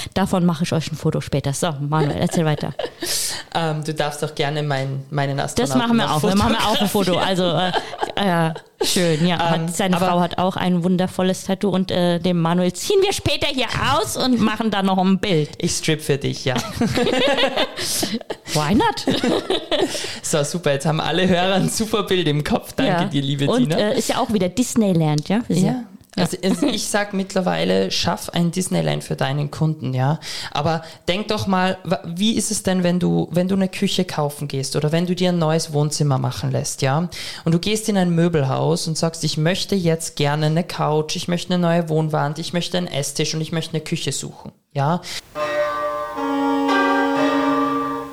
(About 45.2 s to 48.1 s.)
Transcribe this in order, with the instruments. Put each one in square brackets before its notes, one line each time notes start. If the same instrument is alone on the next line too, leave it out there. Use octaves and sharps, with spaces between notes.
[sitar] A#2 D3
[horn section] C#4 A#4
[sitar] F#4 G4 B4
A#2 C#3